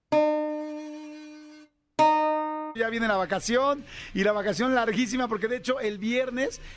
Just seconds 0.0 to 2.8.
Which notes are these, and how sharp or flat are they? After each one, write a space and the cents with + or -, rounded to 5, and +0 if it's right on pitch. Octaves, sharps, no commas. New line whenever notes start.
D#4 -45
D#4 -20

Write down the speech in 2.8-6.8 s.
Ya viene la vacación y la vacación larguísima porque de hecho el viernes,